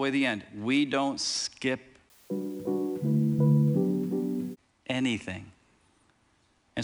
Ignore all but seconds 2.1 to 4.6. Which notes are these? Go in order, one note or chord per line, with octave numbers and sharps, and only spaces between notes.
G3 D4 F#4 B4
G3 D4 F#4 B4
D3 A3 E4 B4
D3 A3 E4 B4
F#3 B3 D4 G4
F#3 B3 D4 G4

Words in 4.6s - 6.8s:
anything. And